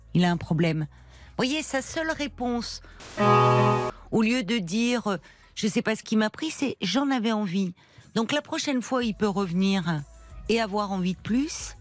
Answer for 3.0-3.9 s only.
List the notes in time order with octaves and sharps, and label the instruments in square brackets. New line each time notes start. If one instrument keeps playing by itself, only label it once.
[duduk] B2 [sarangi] G#3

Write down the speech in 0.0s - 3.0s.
Il a un problème. Voyez, sa seule réponse,